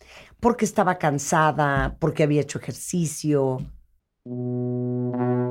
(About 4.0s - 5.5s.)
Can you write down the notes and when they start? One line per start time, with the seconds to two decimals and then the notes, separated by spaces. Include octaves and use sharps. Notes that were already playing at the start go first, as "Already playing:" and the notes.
4.26 B2
5.13 B2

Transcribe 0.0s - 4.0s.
porque estaba cansada, porque había hecho ejercicio.